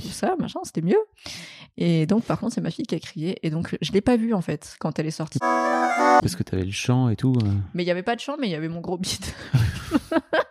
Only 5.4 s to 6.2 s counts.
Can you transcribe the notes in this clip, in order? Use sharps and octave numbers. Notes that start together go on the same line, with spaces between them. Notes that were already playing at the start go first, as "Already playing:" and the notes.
Already playing: B3 E4 C#5
D5
G5
F#5
F5
B3 D4 F#4 F#5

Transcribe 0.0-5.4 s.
tout ça, machin, c'était mieux. Et donc par contre, c'est ma fille qui a crié et donc je l'ai pas vue en fait quand elle est sortie.